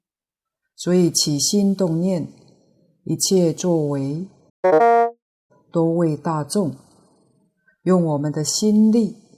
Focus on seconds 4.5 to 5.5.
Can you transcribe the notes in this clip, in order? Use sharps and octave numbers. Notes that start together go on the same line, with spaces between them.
F#3
D#3
A#3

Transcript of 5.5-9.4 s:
都为大众，用我们的心力、